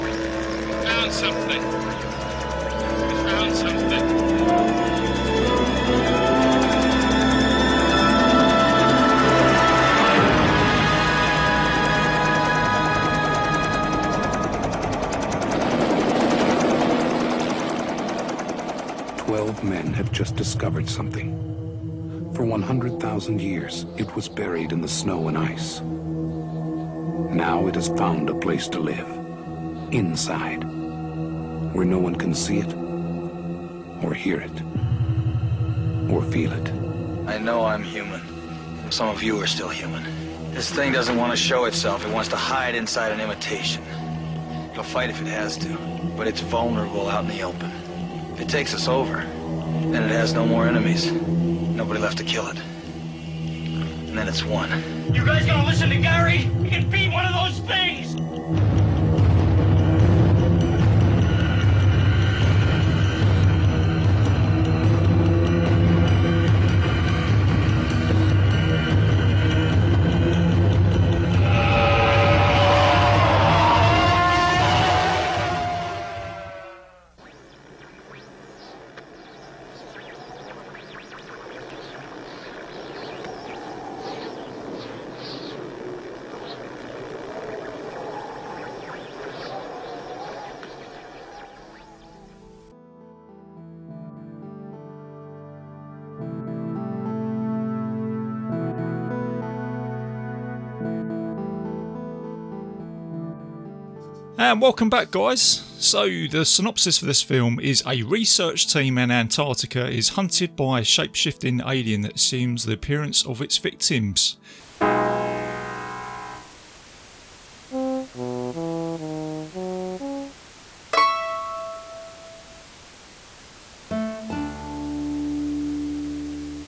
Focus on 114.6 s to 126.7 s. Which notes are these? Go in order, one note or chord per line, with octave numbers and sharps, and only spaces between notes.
B1 G#3 D#4 F4 G#4
C4
B2
E3
D#3
F#3
C#4
E5 C#6
A3
D2 D4 A5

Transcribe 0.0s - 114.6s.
We found something. We found something. Twelve men have just discovered something. For 100,000 years, it was buried in the snow and ice. Now it has found a place to live. Inside. Where no one can see it, or hear it, or feel it. I know I'm human. Some of you are still human. This thing doesn't want to show itself. It wants to hide inside an imitation. It'll fight if it has to, but it's vulnerable out in the open. If it takes us over, then it has no more enemies. Nobody left to kill it. And then it's one. You guys gotta listen to Gary? He can beat one of those things! And welcome back, guys. So, the synopsis for this film is a research team in Antarctica is hunted by a shape shifting alien that assumes the appearance of its victims.